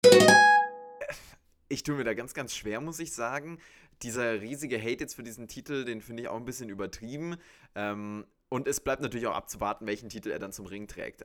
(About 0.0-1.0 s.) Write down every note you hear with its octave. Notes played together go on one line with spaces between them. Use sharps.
B4
F#4
D#5
G#5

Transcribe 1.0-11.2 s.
Ich tue mir da ganz, ganz schwer, muss ich sagen. Dieser riesige Hate jetzt für diesen Titel, den finde ich auch ein bisschen übertrieben. Ähm, und es bleibt natürlich auch abzuwarten, welchen Titel er dann zum Ring trägt.